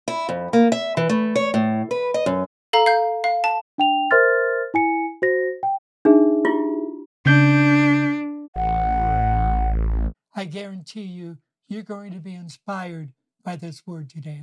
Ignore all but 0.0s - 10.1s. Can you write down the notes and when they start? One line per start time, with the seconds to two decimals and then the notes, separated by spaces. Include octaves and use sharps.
0.08 E4
0.29 F2
0.53 A#3
0.72 E5
0.97 E3
1.09 A3
1.35 C#5
1.54 A2
1.91 B4
2.14 D#5
2.26 F#2
2.73 A4 F5 A#5
2.86 F5 G6
3.24 F5
3.44 A5
3.78 D4 G5 F7
4.11 A#4 C5 E5 C6 F6 A6
4.74 E4 G#5 C#7
5.22 F#4 C5 A#6
5.63 G5
6.05 D4 D#4 G#4 E5
6.45 E4 F4 G4
7.26 C#3 D4 G6
8.56 A1 F#5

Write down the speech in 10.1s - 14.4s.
I guarantee you, you're going to be inspired by this word today.